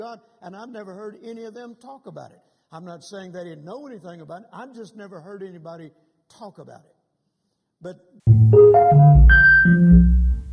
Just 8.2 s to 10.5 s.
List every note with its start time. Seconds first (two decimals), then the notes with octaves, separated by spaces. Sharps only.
8.27 A2
8.53 G#4
8.74 F5
8.92 D3
9.15 A#1
9.30 G6
9.65 F3
9.91 B1